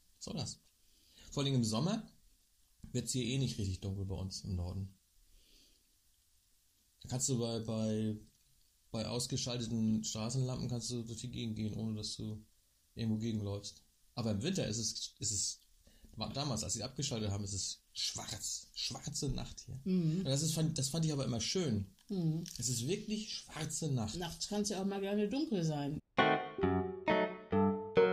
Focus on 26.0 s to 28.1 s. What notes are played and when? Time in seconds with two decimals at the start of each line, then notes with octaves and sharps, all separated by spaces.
26.19 D#3 A3 C4 F#4
26.58 G4
26.63 F#2 F#4
27.08 F#3 A3 D#4
27.52 G2 A4
27.97 F#3 A#4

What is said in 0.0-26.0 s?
soll das? Vor allem im Sommer wird es hier eh nicht richtig dunkel bei uns im Norden. Da kannst du bei, bei, bei ausgeschalteten Straßenlampen kannst du durch die Gegend gehen, ohne dass du irgendwo gegenläufst. Aber im Winter ist es, ist es damals, als sie abgeschaltet haben, ist es schwarz. Schwarze Nacht hier. Und das, ist, das fand ich aber immer schön. Es ist wirklich schwarze Nacht. Nachts kann es ja auch mal gerne dunkel sein.